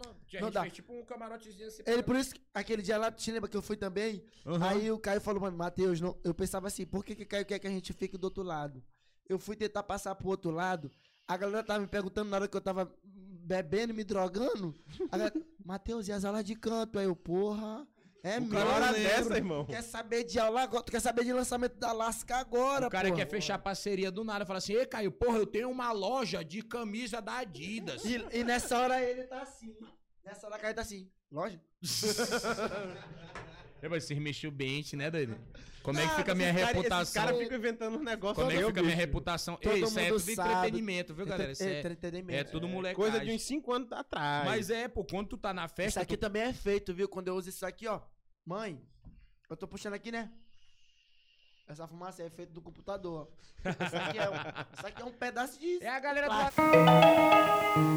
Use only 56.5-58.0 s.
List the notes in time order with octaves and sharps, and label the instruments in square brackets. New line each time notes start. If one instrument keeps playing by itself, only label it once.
[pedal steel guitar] D#4
[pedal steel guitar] E3 [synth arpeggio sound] B4 D#5
[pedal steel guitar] D#4 [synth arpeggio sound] F#5 A5
[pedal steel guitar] D#4 [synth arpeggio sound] E5 G#5
[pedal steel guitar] D#4
[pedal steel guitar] G#4 [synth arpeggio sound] E5 G#5
[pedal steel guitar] G#4
G#4
D#3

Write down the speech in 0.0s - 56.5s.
no a gente Não dá. fez tipo um camarotezinho assim. Ele, por isso, que aquele dia lá, te lembra que eu fui também? Uhum. Aí o Caio falou, mano, Matheus, não... eu pensava assim, por que que Caio quer que a gente fique do outro lado? Eu fui tentar passar pro outro lado, a galera tava me perguntando na hora que eu tava bebendo, me drogando. A galera, Matheus, e as aulas de canto? Aí eu, porra, é lembro. dessa, irmão. Quer saber de aula agora? Tu quer saber de lançamento da Lasca agora, O cara porra? quer fechar parceria do nada. Fala assim, ei, Caio, porra, eu tenho uma loja de camisa da Adidas. E, e nessa hora ele tá assim. Nessa hora Caio tá assim. Loja? É, mas vocês mexeu bem, né, doido? Como é que Ah, fica a minha cara- reputação? Esses caras ficam inventando um negócio. Como é que fica a minha reputação? Todo Ei, isso é tudo sabe. entretenimento, viu, galera? Isso é, Entretenimento. é tudo molecagem. Coisa de uns 5 anos atrás. Mas é, pô, quando tu tá na Isso festa, aqui tu... também é feito, viu? Quando eu uso isso aqui, ó. Mãe, eu tô puxando aqui, né? Essa fumaça é feita do computador. Isso aqui é um, isso aqui é um pedaço de. É a galera Plástico.